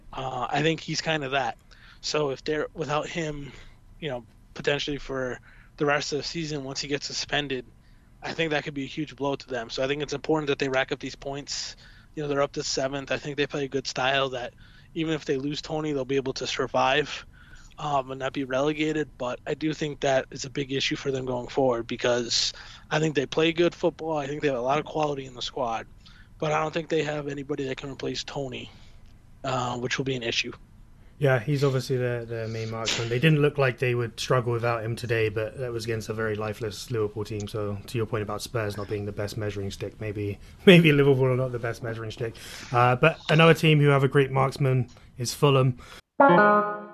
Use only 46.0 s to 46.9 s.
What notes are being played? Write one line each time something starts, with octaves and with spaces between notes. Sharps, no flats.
C#4
F3
G#3